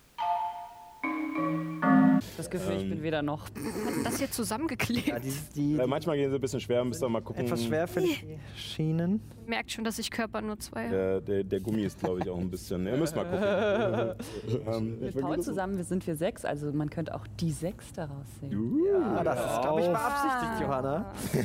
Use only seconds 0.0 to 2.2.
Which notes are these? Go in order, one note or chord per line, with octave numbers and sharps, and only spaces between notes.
F5 A5 A#5
C#4 D#4
E3 D#4
E3 F3 G3 G#3 C4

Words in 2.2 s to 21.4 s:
Das Gefühl, ich bin weder noch. Das hier zusammengeklebt. Ja, die, die, Äh, manchmal gehen sie ein bisschen schwer, müsst ihr mal gucken. etwas schwerfällige Schienen. Merkt schon, dass ich Körper nur zwei habe. Der, der, der Gummi ist, glaube ich, auch ein bisschen. Ihr müsst mal gucken. ähm, Mit Paul zusammen wir sind wir sechs, also man könnte auch die sechs daraus sehen. Ja, das ist, glaube ich, beabsichtigt, Johanna.